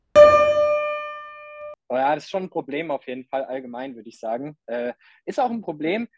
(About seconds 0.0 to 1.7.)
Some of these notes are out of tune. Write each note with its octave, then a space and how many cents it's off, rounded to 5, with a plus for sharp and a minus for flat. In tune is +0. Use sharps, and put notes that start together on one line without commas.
D5 +25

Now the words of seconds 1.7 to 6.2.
Aber ja, das ist schon ein Problem auf jeden Fall allgemein, würde ich sagen. Äh, ist auch ein Problem.